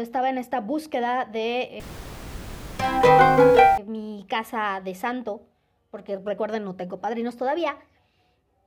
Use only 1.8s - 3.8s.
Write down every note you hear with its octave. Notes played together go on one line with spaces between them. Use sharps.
C4 E4
D#3 C4 B4 D#5
F#4 C5
C#4 B4 G#5
A#4 E5 G5